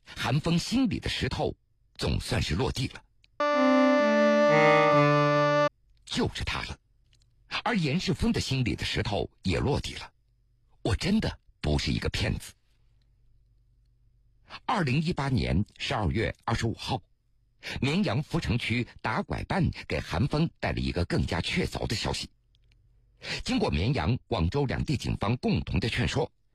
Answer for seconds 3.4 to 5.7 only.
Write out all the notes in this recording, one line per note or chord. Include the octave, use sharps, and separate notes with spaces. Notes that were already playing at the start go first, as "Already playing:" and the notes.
Already playing: D4
C4
A3
D#3
D3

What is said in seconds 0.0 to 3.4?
韩风心里的石头总算是落地了，